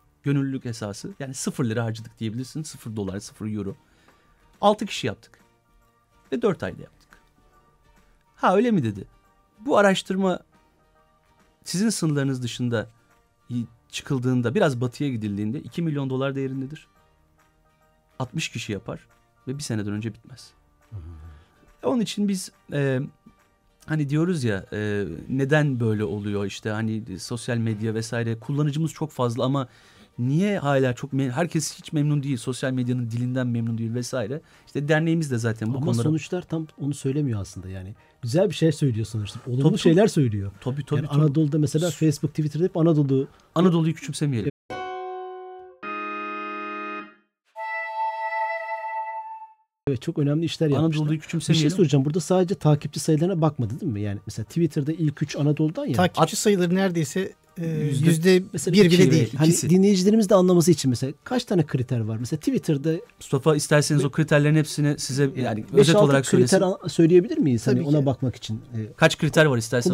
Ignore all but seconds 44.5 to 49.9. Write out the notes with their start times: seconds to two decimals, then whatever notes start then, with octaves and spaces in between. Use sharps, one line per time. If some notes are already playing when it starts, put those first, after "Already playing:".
44.70 F#4 C5 F#5
45.83 G#3 D#4 F4 D#5
47.56 E5 A5